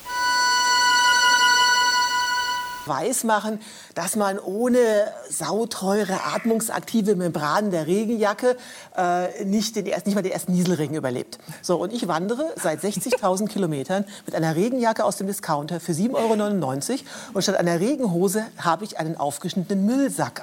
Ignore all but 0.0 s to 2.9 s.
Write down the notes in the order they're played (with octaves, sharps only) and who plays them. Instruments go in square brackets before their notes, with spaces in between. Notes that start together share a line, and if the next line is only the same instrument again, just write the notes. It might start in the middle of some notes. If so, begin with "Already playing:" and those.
[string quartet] B5 F#6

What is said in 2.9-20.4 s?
weismachen, dass man ohne sauteure, atmungsaktive Membranen der Regenjacke äh, nicht, den, nicht mal den ersten Nieselregen überlebt. So, und ich wandere seit 60.000 Kilometern mit einer Regenjacke aus dem Discounter für 7,99 Euro. Und statt einer Regenhose habe ich einen aufgeschnittenen Müllsack